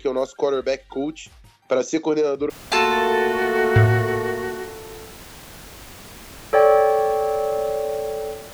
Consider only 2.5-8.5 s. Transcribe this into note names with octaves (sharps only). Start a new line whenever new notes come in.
A3 A#3 F4 F#4 A4 A5
A2
A4 C#5 D5 G5